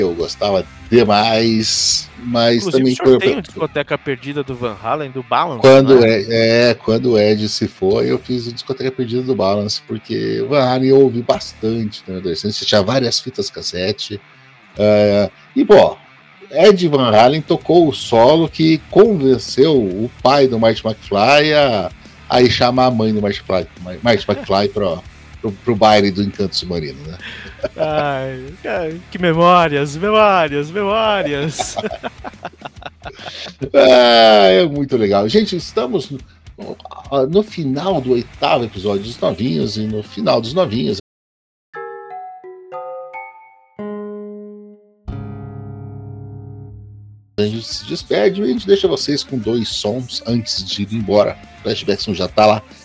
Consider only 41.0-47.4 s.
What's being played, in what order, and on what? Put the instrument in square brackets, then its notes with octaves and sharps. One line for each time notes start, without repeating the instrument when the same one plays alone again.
[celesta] G4 A#4 G#5 E6 G#6 A6
F#5
F#4
C5 F#5 A5 D#6
G5 A5 C#7
[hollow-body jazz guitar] G#3
[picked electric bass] C2 C#3 [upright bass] G#2